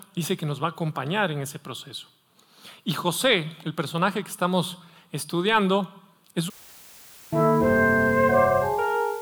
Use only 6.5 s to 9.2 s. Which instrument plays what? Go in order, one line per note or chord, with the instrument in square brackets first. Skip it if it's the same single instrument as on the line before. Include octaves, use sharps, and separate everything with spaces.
[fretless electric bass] D#3 [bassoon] A3 [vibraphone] A#3 A4 [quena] E4
[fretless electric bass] F1 G2 [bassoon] C3 [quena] C5
[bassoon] F#3 [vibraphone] E5 D6
[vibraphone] G#4 G#5 A5
[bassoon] A#4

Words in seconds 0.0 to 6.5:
dice que nos va a acompañar en ese proceso. Y José, el personaje que estamos estudiando, es